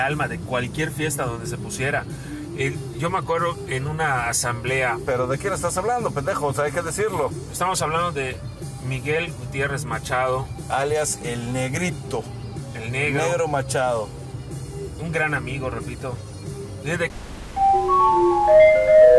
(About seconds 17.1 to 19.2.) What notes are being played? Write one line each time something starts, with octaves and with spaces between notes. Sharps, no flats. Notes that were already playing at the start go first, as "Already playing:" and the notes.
G5
F#4
C#6
A5
F4
G#5
D#5
C7
C5
D#5
B4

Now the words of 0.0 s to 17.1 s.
alma de cualquier fiesta donde se pusiera. Eh, yo me acuerdo en una asamblea, Pero ¿de quién estás hablando, pendejo? O sea, hay que decirlo. estamos hablando de Miguel Gutiérrez Machado, Alias el negrito, el negro, negro Machado. un gran amigo, repito. Desde